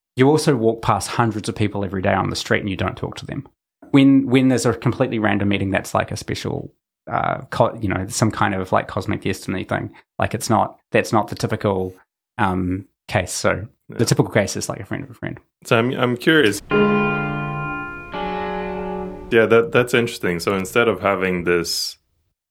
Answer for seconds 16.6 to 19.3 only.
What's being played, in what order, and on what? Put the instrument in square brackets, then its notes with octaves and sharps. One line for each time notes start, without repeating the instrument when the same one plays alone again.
[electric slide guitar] D3 B4 [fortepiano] G#3 [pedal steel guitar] F4 [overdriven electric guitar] G4
[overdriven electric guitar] F#3 [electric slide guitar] D4 G#4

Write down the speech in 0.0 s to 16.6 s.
you also walk past hundreds of people every day on the street and you don't talk to them. When when there's a completely random meeting, that's like a special, uh, co- you know, some kind of like cosmic destiny thing. Like it's not that's not the typical um, case. So The typical case is like a friend of a friend. So I'm I'm curious.